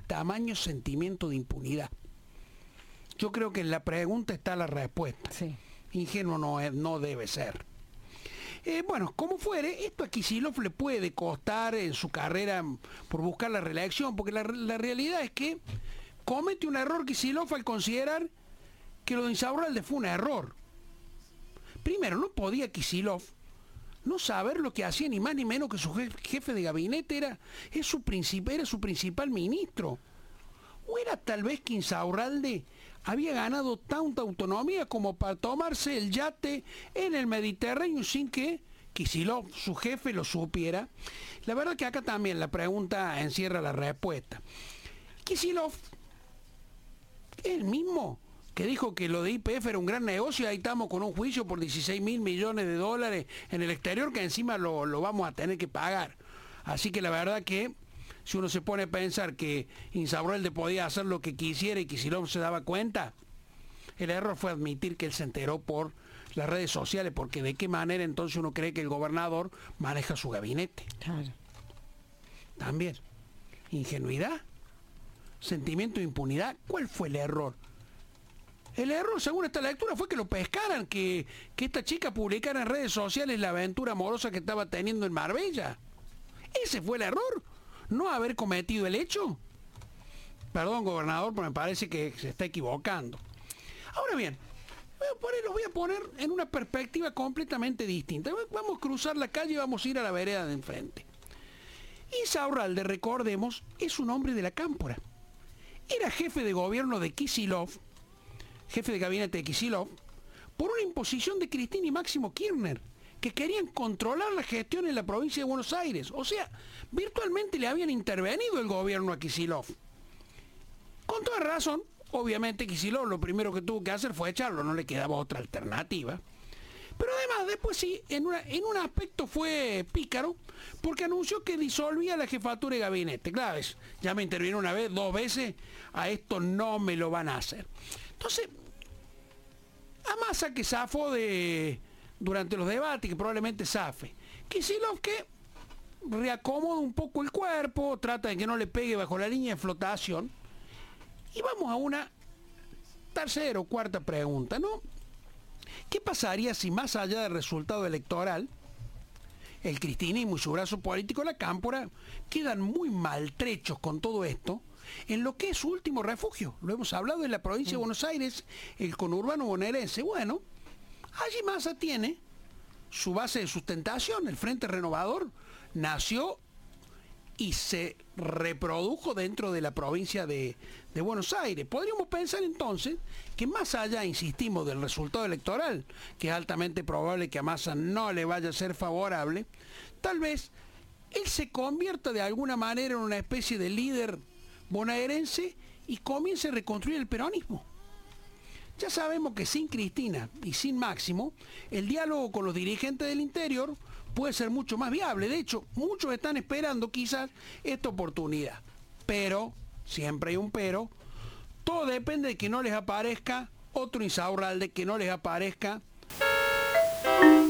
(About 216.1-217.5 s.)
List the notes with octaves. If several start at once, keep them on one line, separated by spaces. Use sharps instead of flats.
A4 A#4 C#5
E5
E4 G4 C5
D#4 F#4